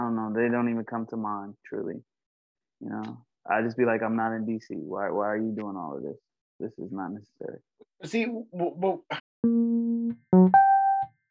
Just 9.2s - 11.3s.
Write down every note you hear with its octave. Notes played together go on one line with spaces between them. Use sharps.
A#3
F#3
G5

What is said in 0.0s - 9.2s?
don't know. They don't even come to mind. Truly, you know. I just be like, I'm not in DC. Why? Why are you doing all of this? This is not necessary. See, well,